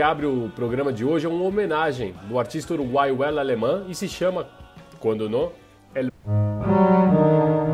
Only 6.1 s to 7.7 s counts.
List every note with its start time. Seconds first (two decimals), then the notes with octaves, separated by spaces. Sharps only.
6.26 G#2
6.63 F#3 G3
7.11 D3 D#3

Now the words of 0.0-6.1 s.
abre o programa de hoje é uma homenagem do artista uruguaio El Alemã e se chama, quando não, El